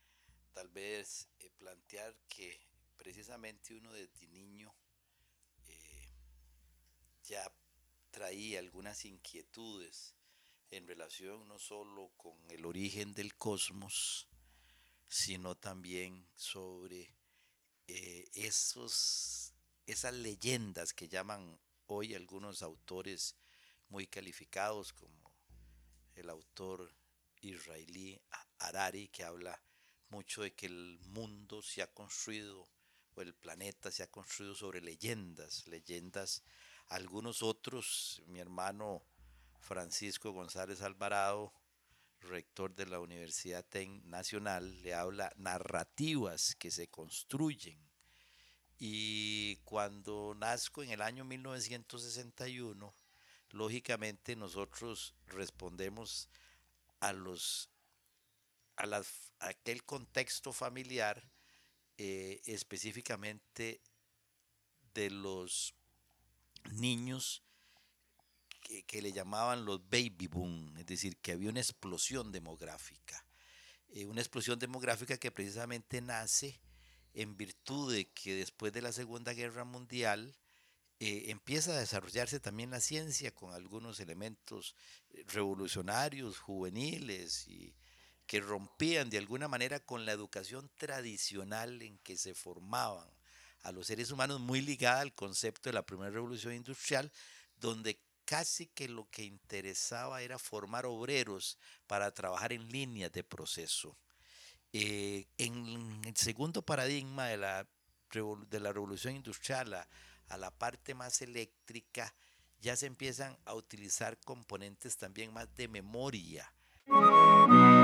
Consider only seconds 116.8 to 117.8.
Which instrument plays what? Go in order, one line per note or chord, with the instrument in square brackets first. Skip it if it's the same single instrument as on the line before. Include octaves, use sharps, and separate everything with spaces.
[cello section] E3 G#3 C#4 [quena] C#6
[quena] D#6
C#6
[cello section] B2 F#3 B3 D#4 F#4 [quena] D#6